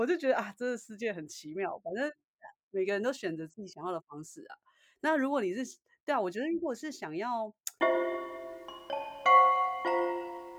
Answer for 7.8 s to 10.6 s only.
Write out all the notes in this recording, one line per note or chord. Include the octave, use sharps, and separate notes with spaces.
E4 F4 G4 C5 E5
C6
C#5 A5
C5 F5 F#5 C#6
F4 C5 F5 A#5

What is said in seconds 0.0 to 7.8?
我就觉得啊，这个世界很奇妙。反正每个人都选择自己想要的方式啊。那如果你是对啊，我觉得如果是想要，